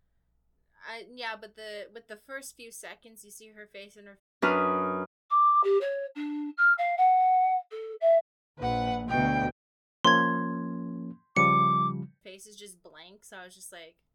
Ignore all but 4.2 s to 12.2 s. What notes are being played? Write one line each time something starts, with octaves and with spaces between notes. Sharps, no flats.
F#2 D4 B4 D#6 F6
D6
G4
C#5
D4
F6
F5
F#5
A4
E5
A#1 B4 F#5
D2 B2 G5
F3 A#3 C#4 C6 G#6
C#3 F3 G3 D6 C#7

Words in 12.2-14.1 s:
face is just blank. So I was just like,